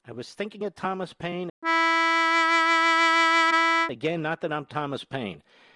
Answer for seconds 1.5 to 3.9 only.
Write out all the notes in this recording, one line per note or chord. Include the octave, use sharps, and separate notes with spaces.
E4
E4